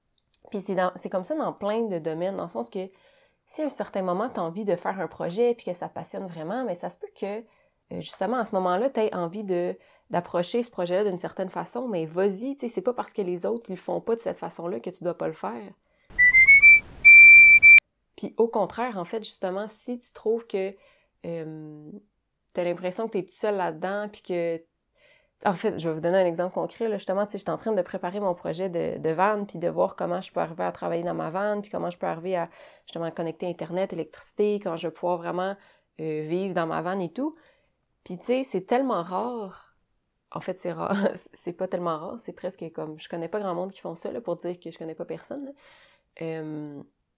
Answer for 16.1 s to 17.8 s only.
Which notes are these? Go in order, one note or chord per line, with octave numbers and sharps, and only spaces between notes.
B6
C7
C#7
D7
D7
D7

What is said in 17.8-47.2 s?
Puis au contraire, en fait, justement, si tu trouves que euh, tu as l'impression que tu es tout seul là-dedans puis que en fait, je vais vous donner un exemple concret. Là. Justement, tu j'étais en train de préparer mon projet de, de van, puis de voir comment je peux arriver à travailler dans ma van, puis comment je peux arriver à justement connecter Internet, électricité, comment je vais pouvoir vraiment euh, vivre dans ma van et tout. Puis tu sais, c'est tellement rare. En fait, c'est rare. c'est pas tellement rare. C'est presque comme... Je connais pas grand monde qui font ça, là, pour dire que je connais pas personne. Euh,